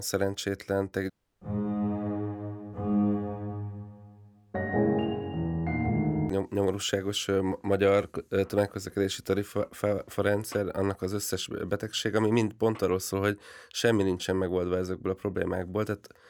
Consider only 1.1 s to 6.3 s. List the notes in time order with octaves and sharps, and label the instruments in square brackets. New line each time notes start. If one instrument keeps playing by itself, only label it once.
[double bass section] G#2
G#2
[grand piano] G2 C#5 D#5 F#5 A#6
F#1 A2 G#3 E4 G5 G#5
F7
E2
A#2 D#4 F4 F#5 C7
D2 G#2 D#3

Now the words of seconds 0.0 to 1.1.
szerencsétlen,